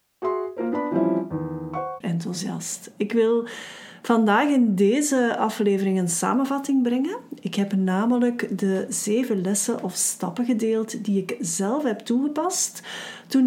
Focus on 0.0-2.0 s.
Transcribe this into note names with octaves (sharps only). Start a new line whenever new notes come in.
F#4 G#4 E5 C6
A#3 F4 A#4 C5
B3 D4 D5 B5
E3 F3 G3 C4 C#4 E4
E2 D#3
C5 F#5 C#6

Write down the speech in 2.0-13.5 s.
enthousiast. Ik wil vandaag in deze aflevering een samenvatting brengen. Ik heb namelijk de zeven lessen of stappen gedeeld die ik zelf heb toegepast toen